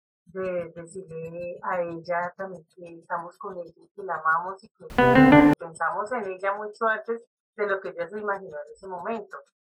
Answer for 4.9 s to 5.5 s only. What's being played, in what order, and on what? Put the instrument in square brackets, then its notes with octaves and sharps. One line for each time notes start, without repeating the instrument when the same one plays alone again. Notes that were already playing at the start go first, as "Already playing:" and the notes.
[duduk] C3 [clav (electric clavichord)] B3
[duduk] D3 [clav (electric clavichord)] C4
[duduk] D3 [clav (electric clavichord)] D4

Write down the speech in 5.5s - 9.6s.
pensamos en ella mucho antes de lo que ella se imaginó en ese momento.